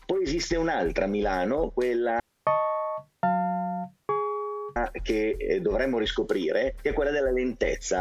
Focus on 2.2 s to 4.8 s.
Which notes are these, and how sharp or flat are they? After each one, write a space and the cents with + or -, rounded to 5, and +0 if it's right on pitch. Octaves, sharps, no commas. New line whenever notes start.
D#5 +0 A5 +0 C#6 +0
F#3 -10 F5 +0 A5 +35
G#4 +0 C#6 +35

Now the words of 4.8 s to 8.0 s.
che eh, dovremmo riscoprire, che è quella della lentezza.